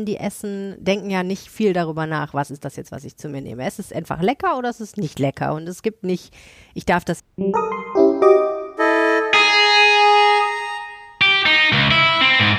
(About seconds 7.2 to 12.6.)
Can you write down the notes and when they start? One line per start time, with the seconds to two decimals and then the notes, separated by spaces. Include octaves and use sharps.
7.38 F#3 G3
7.54 A4 A#4 D#6
7.72 C6
7.95 C#4 E4 G4
8.22 F#4 G4 D#5 D6
8.79 E4 A4 D#5
9.34 G#4 A#5
11.22 G4
11.46 D#4
11.73 C#2
11.91 E4
12.21 C4
12.40 G#2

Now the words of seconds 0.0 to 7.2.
die essen, denken ja nicht viel darüber nach, was ist das jetzt, was ich zu mir nehme. Es ist einfach lecker oder es ist nicht lecker. Und es gibt nicht, ich darf das